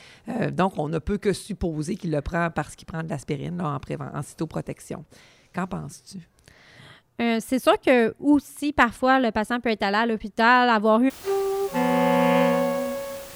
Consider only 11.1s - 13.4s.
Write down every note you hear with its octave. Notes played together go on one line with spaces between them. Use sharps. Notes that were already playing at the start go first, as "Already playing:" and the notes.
G4
F3 B3 C#5